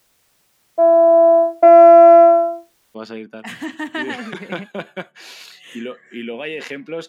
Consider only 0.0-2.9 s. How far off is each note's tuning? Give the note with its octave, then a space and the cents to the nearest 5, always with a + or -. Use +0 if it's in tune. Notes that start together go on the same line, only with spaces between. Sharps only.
E4 +25
E4 +45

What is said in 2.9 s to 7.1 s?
va a salir tal? y, luego hay ejemplos